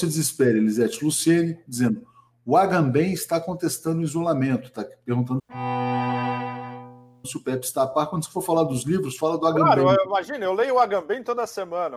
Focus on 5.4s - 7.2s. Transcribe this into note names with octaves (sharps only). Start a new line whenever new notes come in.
B2 B3 G5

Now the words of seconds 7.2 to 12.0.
se o Pepe está a par. Quando você for falar dos livros, fala do Agamben. Claro, imagina, eu leio o Agamben toda semana,